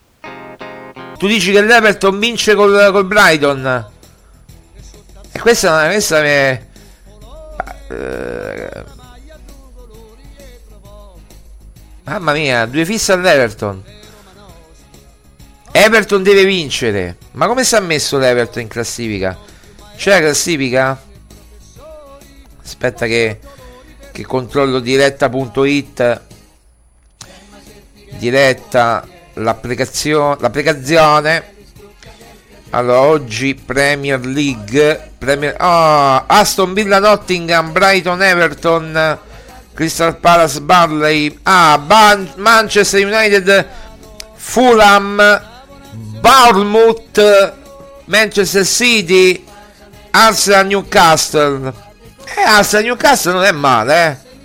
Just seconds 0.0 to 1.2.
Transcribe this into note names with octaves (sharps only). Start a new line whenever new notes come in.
C3 F3 G#3 D#4
C3 F3 G#3 D#4
C3 F3 G#3